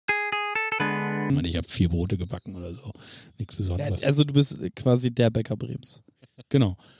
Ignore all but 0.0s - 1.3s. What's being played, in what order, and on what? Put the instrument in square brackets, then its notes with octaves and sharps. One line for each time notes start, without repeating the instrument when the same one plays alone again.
[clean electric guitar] G#4
G#4
A4
A4
D3 G#3 B3 D4 B4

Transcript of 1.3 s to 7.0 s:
Ich meine, ich habe vier Brote gebacken oder so. Nichts Besonderes. Also du bist quasi der Bäcker Brems. Genau.